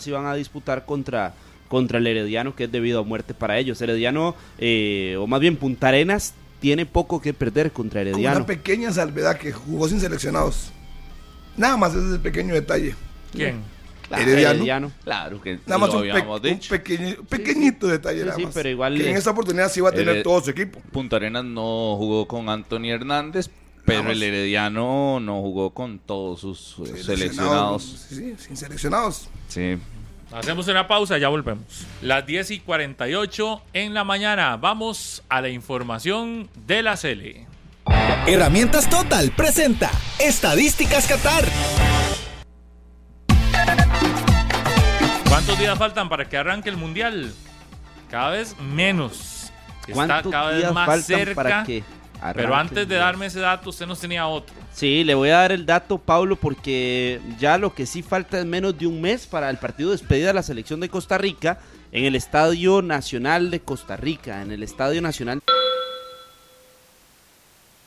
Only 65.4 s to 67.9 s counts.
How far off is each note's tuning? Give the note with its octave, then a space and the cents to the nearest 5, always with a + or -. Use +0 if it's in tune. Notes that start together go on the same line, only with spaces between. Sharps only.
C5 -40 E6 +30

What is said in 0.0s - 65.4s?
sí van a disputar contra, contra el Herediano, que es debido a muerte para ellos. Herediano, eh, o más bien Punta Arenas, tiene poco que perder contra Con Herediano. una pequeña salvedad que jugó sin seleccionados. Nada más ese es el pequeño detalle. ¿Quién? Claro, Herediano. Claro que Nada más lo un, pe- pequeño- pequeñito detalle. Sí, nada sí, más. pero igual Que en esta oportunidad sí va a tener Hered- todo su equipo. Punta Arenas no jugó con Anthony Hernández, pero el Herediano no jugó con todos sus eh, seleccionados. Sí, sí, sin seleccionados. Sí. Hacemos una pausa, ya volvemos. Las 10 y 48 en la mañana. Vamos a la información de la Cele. Herramientas Total presenta Estadísticas Qatar. ¿Cuántos días faltan para que arranque el mundial? Cada vez menos. Está ¿Cuántos cada vez días más faltan cerca. para que pero antes de darme ese dato, usted nos tenía otro. Sí, le voy a dar el dato, Pablo, porque ya lo que sí falta es menos de un mes para el partido de despedida de la selección de Costa Rica en el Estadio Nacional de Costa Rica, en el Estadio Nacional